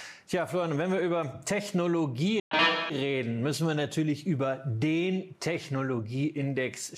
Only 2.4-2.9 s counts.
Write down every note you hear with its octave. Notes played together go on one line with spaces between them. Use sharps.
D#3
E3